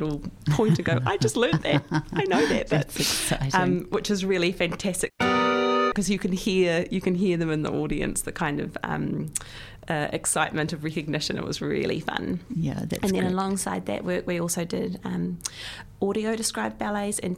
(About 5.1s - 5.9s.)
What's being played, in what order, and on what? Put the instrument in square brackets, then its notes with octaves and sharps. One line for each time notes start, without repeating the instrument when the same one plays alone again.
[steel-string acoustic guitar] B3 G4 [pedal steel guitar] A#4 F#5 [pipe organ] D5 D#6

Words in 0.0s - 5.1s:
all point and go, I just learned that. I know that. That's exciting. um, which is really fantastic